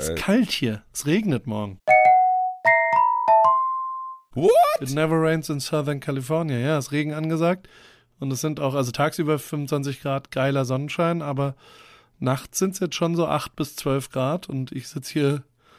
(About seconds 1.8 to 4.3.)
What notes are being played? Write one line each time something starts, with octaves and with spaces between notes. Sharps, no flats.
D#5 F#5 C#7
F#5
E5 A#5 A#6 C7
A#5 B5
E5 A5
C6